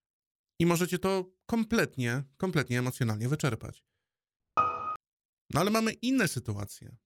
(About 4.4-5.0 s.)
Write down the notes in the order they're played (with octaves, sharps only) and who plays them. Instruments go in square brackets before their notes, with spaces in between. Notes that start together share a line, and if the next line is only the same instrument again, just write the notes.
[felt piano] D#6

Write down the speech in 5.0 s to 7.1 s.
No ale mamy inne sytuacje.